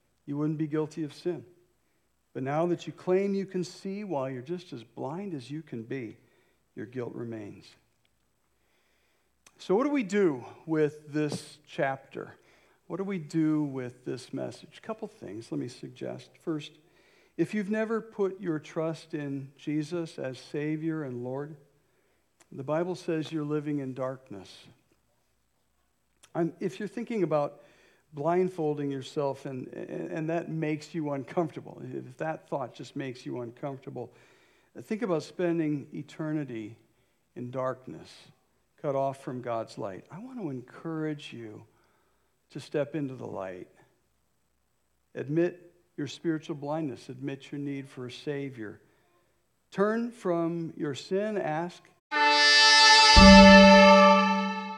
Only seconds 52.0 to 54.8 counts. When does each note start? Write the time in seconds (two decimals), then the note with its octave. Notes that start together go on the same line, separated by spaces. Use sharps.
52.13 D4 A4
53.16 G3 D5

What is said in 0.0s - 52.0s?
you wouldn't be guilty of sin. But now that you claim you can see while you're just as blind as you can be, your guilt remains. So, what do we do with this chapter? What do we do with this message? A couple things let me suggest. First, if you've never put your trust in Jesus as Savior and Lord, the Bible says you're living in darkness. I'm, if you're thinking about blindfolding yourself and, and that makes you uncomfortable, if that thought just makes you uncomfortable, Think about spending eternity in darkness, cut off from God's light. I want to encourage you to step into the light. Admit your spiritual blindness, admit your need for a Savior. Turn from your sin, ask